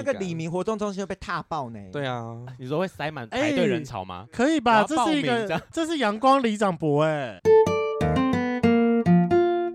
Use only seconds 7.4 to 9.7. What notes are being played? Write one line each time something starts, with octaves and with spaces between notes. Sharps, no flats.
A4
D5
D#2
C4
B3
A#3
F3
F4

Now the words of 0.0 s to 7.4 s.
那个李明活动中心会被踏爆呢。对啊，你说会塞满排队人潮吗？可以吧？我要这是一个这样，这是阳光里长伯哎。